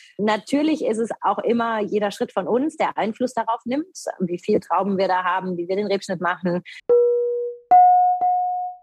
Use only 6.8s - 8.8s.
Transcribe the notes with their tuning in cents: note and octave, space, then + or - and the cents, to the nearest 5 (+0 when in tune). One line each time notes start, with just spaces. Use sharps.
B4 -45
F#5 -35
F#5 -35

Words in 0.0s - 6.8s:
Natürlich ist es auch immer jeder Schritt von uns, der Einfluss darauf nimmt, wie viel Trauben wir da haben, wie wir den Rebschnitt machen,